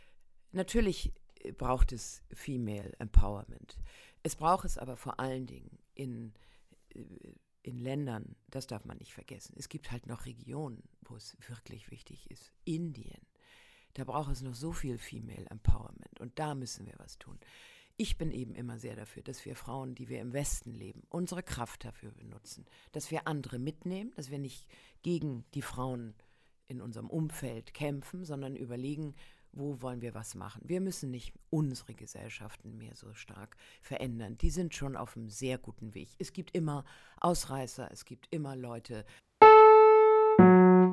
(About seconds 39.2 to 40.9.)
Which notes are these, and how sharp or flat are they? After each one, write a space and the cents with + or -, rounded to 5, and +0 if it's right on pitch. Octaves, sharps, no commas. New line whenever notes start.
A4 -20
F#3 -15